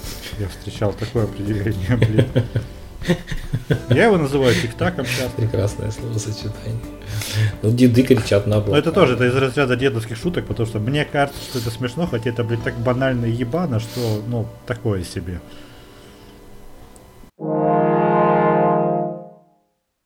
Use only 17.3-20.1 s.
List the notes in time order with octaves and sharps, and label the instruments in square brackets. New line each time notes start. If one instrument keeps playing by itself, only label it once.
[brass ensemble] D#3 F3 G#3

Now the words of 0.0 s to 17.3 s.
Я встречал такое определение, блин. Я его называю тиктаком сейчас. Прекрасное словосочетание. Ну, деды кричат на бок. Но это тоже это из разряда дедовских шуток, потому что мне кажется, что это смешно, хотя это, блядь, так банально ебано, что, ну, такое себе.